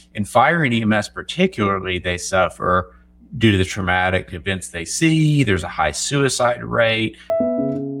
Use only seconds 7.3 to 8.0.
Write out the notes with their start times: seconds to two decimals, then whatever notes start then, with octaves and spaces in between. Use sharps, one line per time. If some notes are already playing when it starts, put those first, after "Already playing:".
Already playing: E5
7.40 B3
7.58 C#3
7.74 C#3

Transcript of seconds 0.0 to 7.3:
in fire and EMS, particularly, they suffer due to the traumatic events they see. There's a high suicide rate.